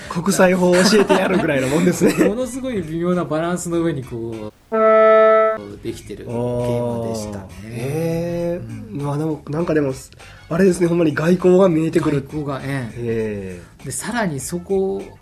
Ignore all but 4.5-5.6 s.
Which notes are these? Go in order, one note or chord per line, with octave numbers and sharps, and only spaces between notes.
A3